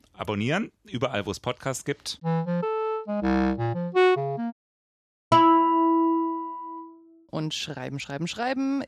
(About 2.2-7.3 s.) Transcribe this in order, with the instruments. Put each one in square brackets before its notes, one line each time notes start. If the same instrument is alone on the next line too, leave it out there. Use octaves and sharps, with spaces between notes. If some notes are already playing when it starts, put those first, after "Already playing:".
[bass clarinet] E3
F3
A4
G#3
C2
A#2
F3
F#4
C#3
A#3
[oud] E4 [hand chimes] B5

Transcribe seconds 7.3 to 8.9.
Und schreiben, schreiben, schreiben.